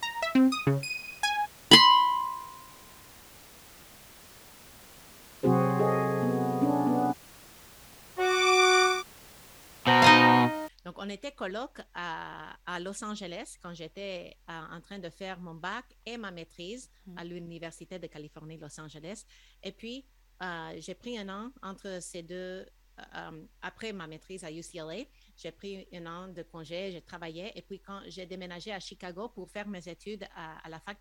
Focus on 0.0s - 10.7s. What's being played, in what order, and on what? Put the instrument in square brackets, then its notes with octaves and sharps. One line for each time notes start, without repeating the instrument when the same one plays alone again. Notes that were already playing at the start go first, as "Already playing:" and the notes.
[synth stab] A#5
E5
C4
D#6
C#3
D#7
G#5
[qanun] B5 C6
[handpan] C3 F#3 C4 F#4 G#4 C5
G#4 A4 D#5
B3
C#4 D4
B3
[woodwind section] F#4 [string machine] D6
[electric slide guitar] B2 [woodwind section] C5 F#5 A#5
[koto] D#4 D#5 F5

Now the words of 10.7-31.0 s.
Donc, on était coloc à, à Los Angeles quand j'étais euh, en train de faire mon bac et ma maîtrise mm. à l'Université de Californie, Los Angeles. Et puis, euh, j'ai pris un an entre ces deux. Euh, après ma maîtrise à UCLA, j'ai pris un an de congé, j'ai travaillé. Et puis, quand j'ai déménagé à Chicago pour faire mes études à, à la fac